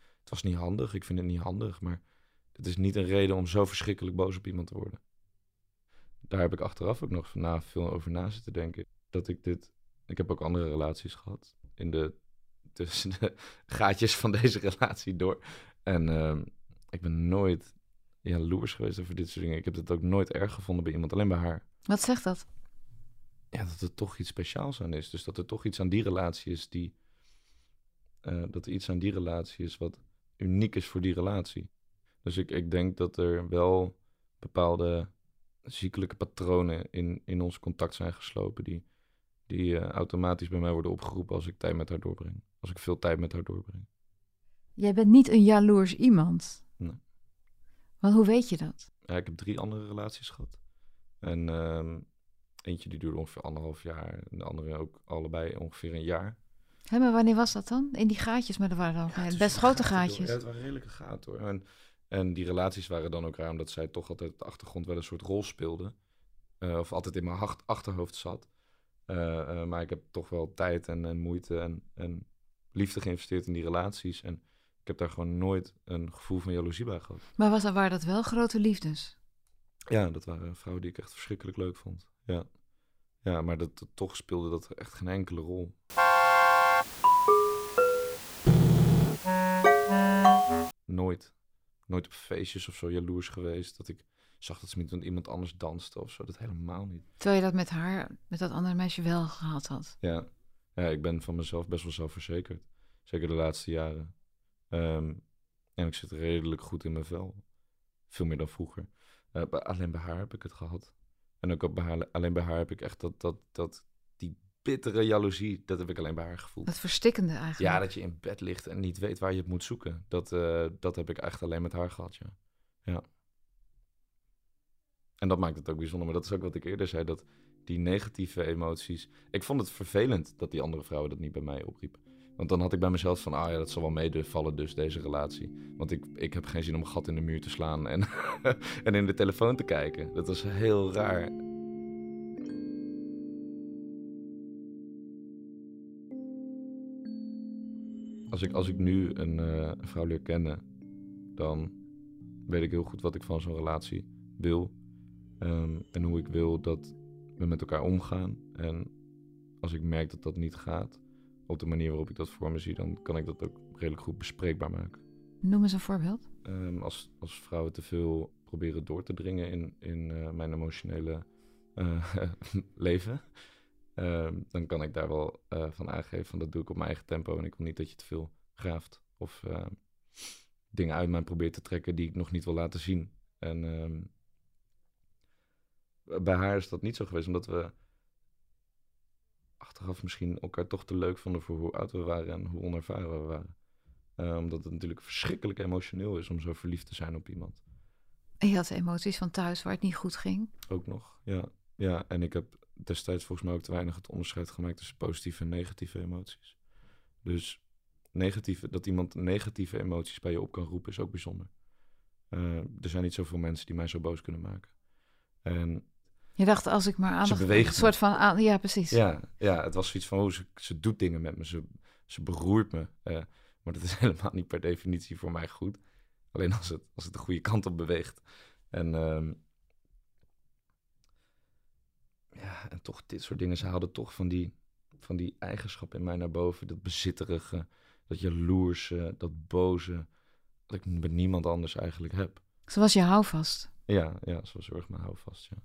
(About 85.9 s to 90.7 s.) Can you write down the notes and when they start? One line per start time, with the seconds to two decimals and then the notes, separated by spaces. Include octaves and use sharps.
85.97 C5 F5 G5 A5 C6 C#6
87.04 B5
87.28 G#4
87.78 B4
88.46 E1 B2 D#3 F3
89.26 F#3
89.64 G#4 C#5 F5
89.88 G3
90.25 F#5 C#6
90.48 E2